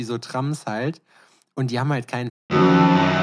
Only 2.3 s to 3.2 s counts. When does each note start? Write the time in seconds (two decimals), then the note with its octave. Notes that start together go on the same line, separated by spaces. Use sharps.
2.51 F2 D#3 F#3 C#4
2.95 F#2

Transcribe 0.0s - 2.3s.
wie so Trams halt. Und die haben halt keinen